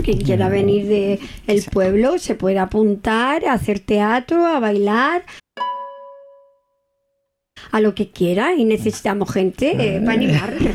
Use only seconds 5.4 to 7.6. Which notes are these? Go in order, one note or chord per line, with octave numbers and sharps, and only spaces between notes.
C#5 B5